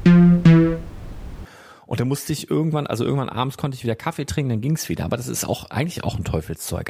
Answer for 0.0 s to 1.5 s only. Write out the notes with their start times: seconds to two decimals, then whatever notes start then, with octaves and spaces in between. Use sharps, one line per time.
0.06 F3
0.45 E3